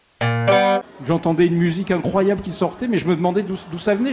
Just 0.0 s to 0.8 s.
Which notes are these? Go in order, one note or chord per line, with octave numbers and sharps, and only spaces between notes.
A#2
G3 B3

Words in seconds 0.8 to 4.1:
j'entendais une musique incroyable qui sortait, mais je me demandais d'où d'où ça venait.